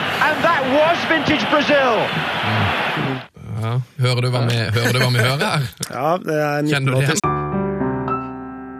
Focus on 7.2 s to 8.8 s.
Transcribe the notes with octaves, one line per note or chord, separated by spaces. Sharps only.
D2 D6
G3
C3
E6